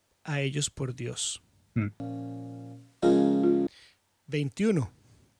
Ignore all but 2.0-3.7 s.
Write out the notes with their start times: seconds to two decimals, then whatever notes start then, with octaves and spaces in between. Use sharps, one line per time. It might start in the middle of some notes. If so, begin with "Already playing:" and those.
Already playing: A#2 F3 C#4
3.03 C#3 F3 G#3 D#4 F4 A#4
3.43 F4